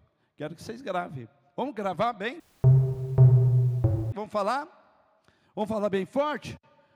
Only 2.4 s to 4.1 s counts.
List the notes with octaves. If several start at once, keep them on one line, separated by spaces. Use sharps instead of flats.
C3
C3
B2
A2